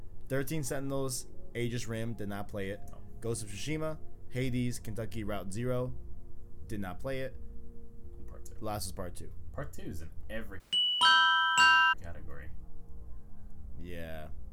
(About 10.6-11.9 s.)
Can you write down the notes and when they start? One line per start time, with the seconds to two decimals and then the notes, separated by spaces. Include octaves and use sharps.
10.73 F#7
11.01 B5 E6 G6 G7
11.58 B5 E6 G6 F7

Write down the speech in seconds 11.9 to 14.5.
category. Yeah,